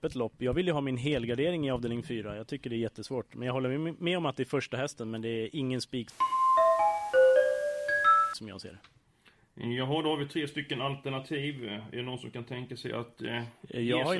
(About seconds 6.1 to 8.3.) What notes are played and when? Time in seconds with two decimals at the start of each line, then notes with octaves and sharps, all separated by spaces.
6.20 C6
6.57 E5
6.79 G#5
7.14 C5
7.36 D5
7.88 G#6
8.04 E6